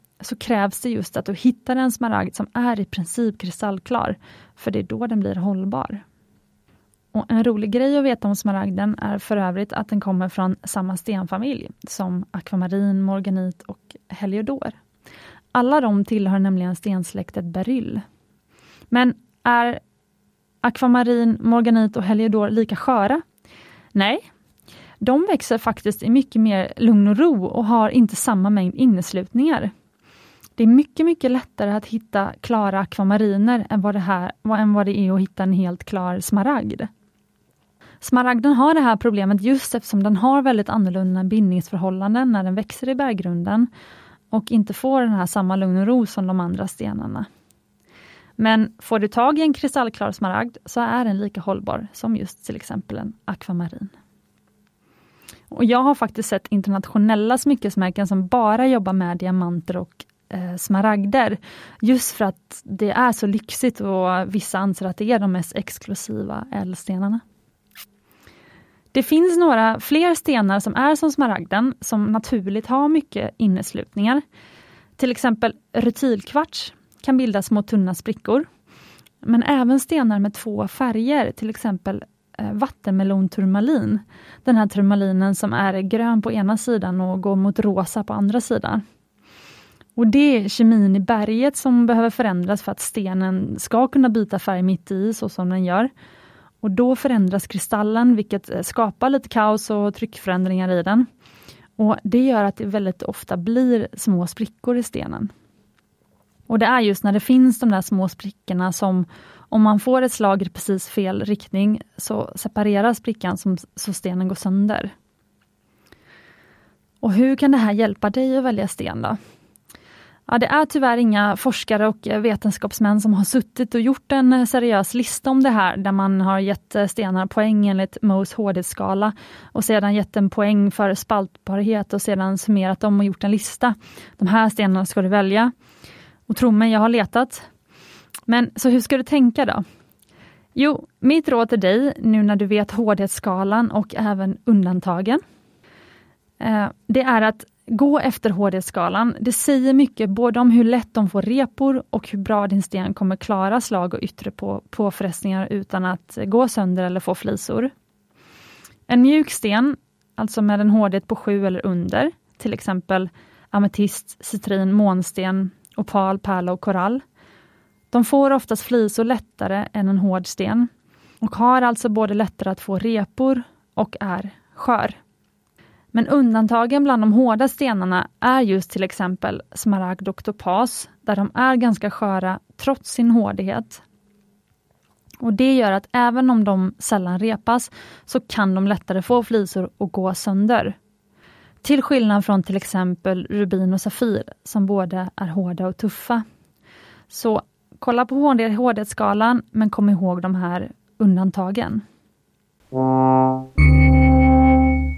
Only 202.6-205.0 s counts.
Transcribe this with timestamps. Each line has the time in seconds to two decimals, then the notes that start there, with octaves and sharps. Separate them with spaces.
202.75 C3
203.58 D2 C4 C#7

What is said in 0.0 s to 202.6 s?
så krävs det just att du hittar en smaragd som är i princip kristallklar, för det är då den blir hållbar. Och En rolig grej att veta om smaragden är för övrigt att den kommer från samma stenfamilj som akvamarin, morganit och heliodor. Alla de tillhör nämligen stensläktet beryll. Men är akvamarin, morganit och heliodor lika sköra? Nej, de växer faktiskt i mycket mer lugn och ro och har inte samma mängd inneslutningar. Det är mycket, mycket lättare att hitta klara akvamariner än vad det, här, än vad det är att hitta en helt klar smaragd. Smaragden har det här problemet just eftersom den har väldigt annorlunda bindningsförhållanden när den växer i berggrunden och inte får den här samma lugn och ro som de andra stenarna. Men får du tag i en kristallklar smaragd så är den lika hållbar som just till exempel en akvamarin. Och jag har faktiskt sett internationella smyckesmärken som bara jobbar med diamanter och eh, smaragder. Just för att det är så lyxigt och vissa anser att det är de mest exklusiva ädelstenarna. Det finns några fler stenar som är som smaragden, som naturligt har mycket inneslutningar. Till exempel rutilkvarts kan bilda små tunna sprickor. Men även stenar med två färger, till exempel eh, vattenmelonturmalin. Den här turmalinen som är grön på ena sidan och går mot rosa på andra sidan. Och Det är kemin i berget som behöver förändras för att stenen ska kunna byta färg mitt i, så som den gör. Och Då förändras kristallen, vilket eh, skapar lite kaos och tryckförändringar i den. Och Det gör att det väldigt ofta blir små sprickor i stenen. Och Det är just när det finns de där små sprickorna som, om man får ett slag i precis fel riktning, så separeras sprickan som, så stenen går sönder. Och Hur kan det här hjälpa dig att välja sten då? Ja, det är tyvärr inga forskare och vetenskapsmän som har suttit och gjort en seriös lista om det här, där man har gett stenar poäng enligt Mohs hårdhetsskala och sedan gett en poäng för spaltbarhet och sedan summerat dem och gjort en lista. De här stenarna ska du välja. Och tro mig, jag har letat. Men så hur ska du tänka då? Jo, mitt råd till dig, nu när du vet hårdhetsskalan och även undantagen, eh, det är att gå efter hårdhetsskalan. Det säger mycket både om hur lätt de får repor och hur bra din sten kommer klara slag och yttre på, påfrestningar utan att gå sönder eller få flisor. En mjuk sten, alltså med en hårdhet på 7 eller under, till exempel ametist, citrin, månsten, opal, pärla och korall. De får oftast flisor lättare än en hård sten och har alltså både lättare att få repor och är skör. Men undantagen bland de hårda stenarna är just till exempel smaragd och topas, där de är ganska sköra trots sin hårdhet. Och Det gör att även om de sällan repas, så kan de lättare få flisor och gå sönder. Till skillnad från till exempel rubin och safir, som både är hårda och tuffa. Så kolla på hårdhetsskalan, men kom ihåg de här undantagen.